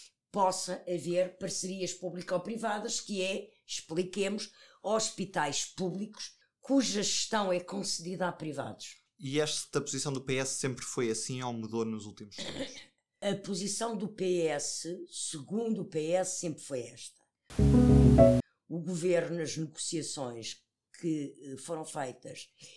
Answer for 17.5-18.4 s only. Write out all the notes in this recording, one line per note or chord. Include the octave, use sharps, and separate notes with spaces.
C#2
B3
C#2
B2
B2 C#5 E5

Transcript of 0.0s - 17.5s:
possa haver parcerias público-privadas, que é, expliquemos, hospitais públicos cuja gestão é concedida a privados. E esta posição do PS sempre foi assim ou mudou nos últimos tempos? A posição do PS, segundo o PS, sempre foi esta.